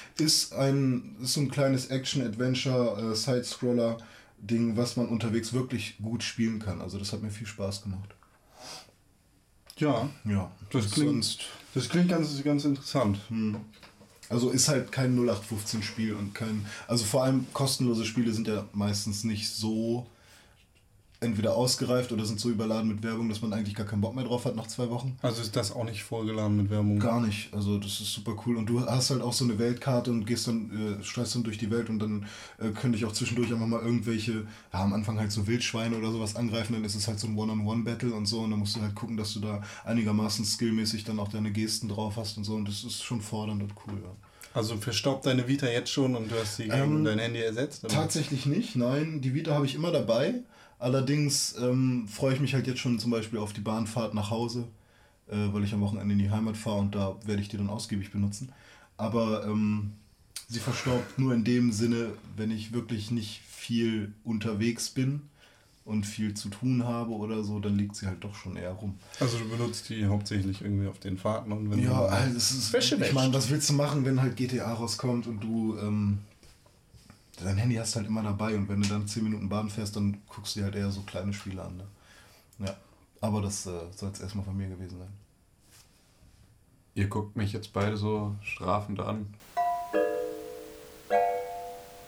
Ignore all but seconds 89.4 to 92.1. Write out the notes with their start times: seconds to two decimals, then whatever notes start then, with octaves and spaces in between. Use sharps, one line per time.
89.57 F5 B5
89.93 D#4 A4 B4 D5
91.10 B4 D5 F5 G5 A5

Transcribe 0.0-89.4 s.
ist ein, ist so ein kleines Action-Adventure, äh, was man unterwegs wirklich gut spielen kann. Also das hat mir viel Spaß gemacht. Ja, Ja, das klingt, das klingt ganz, ganz interessant. Also ist halt kein 0815 Spiel und kein. Also vor allem kostenlose Spiele sind ja meistens nicht so entweder ausgereift oder sind so überladen mit Werbung, dass man eigentlich gar keinen Bock mehr drauf hat nach zwei Wochen. Also ist das auch nicht vollgeladen mit Werbung? Gar nicht. Also das ist super cool. Und du hast halt auch so eine Weltkarte und gehst dann, äh, streist dann durch die Welt und dann äh, könnte ich auch zwischendurch einfach mal irgendwelche, ja, am Anfang halt so Wildschweine oder sowas angreifen, dann ist es halt so ein One-on-One-Battle und so und dann musst du halt gucken, dass du da einigermaßen skillmäßig dann auch deine Gesten drauf hast und so und das ist schon fordernd und cool, ja. Also verstaubt deine Vita jetzt schon und du hast sie gegen Ähm, dein Handy ersetzt? oder? Tatsächlich nicht, nein. Die Vita habe ich immer dabei. Allerdings ähm, freue ich mich halt jetzt schon zum Beispiel auf die Bahnfahrt nach Hause, äh, weil ich am Wochenende in die Heimat fahre und da werde ich die dann ausgiebig benutzen. Aber ähm, sie verstaubt nur in dem Sinne, wenn ich wirklich nicht viel unterwegs bin und viel zu tun habe oder so, dann liegt sie halt doch schon eher rum. Also du benutzt die hauptsächlich irgendwie auf den Fahrten und wenn Ja, du also es ist, Wäsche ich meine, was willst du machen, wenn halt GTA rauskommt und du ähm, dein Handy hast halt immer dabei und wenn du dann 10 Minuten Bahn fährst, dann guckst du dir halt eher so kleine Spiele an. Ne? Ja, aber das äh, soll es erstmal von mir gewesen sein. Ihr guckt mich jetzt beide so strafend an.